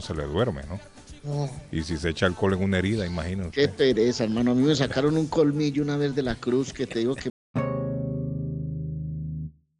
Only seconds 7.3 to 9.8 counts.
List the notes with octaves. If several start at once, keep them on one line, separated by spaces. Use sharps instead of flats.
D#2 C3 G#3 C#5